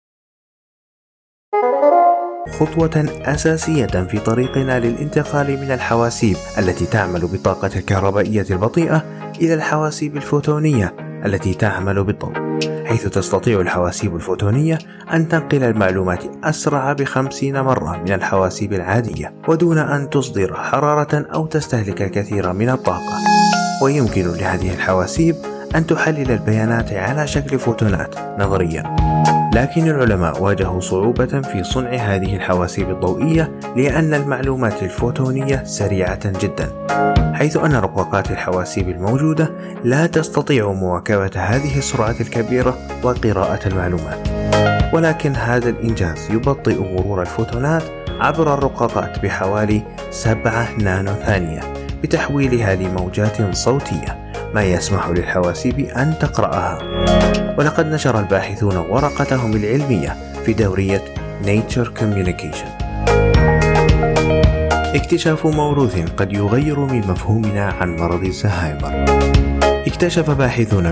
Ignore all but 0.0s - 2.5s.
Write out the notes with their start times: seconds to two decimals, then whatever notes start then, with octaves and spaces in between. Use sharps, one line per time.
1.53 G#4
1.63 B3
1.72 C#4
1.82 D4
1.91 F4